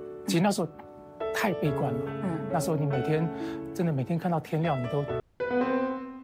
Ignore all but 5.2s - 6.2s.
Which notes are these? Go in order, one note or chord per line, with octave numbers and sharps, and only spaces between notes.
B4
B3
C4